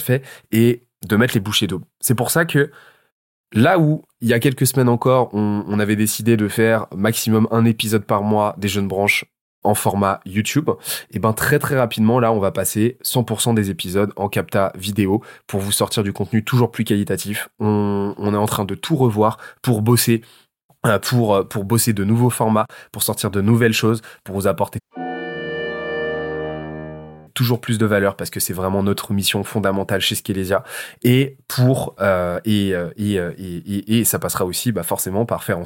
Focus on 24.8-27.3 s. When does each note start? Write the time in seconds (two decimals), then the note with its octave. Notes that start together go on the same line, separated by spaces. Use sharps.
24.96 F2 E3 A#4 D5 F#5
25.30 D#2